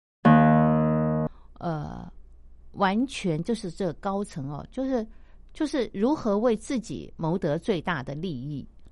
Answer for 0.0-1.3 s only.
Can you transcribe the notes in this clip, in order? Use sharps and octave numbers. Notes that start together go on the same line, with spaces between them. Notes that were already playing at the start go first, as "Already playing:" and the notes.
D#2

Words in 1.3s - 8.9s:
呃，完全就是这个高层哦，就是就是如何为自己谋得最大的利益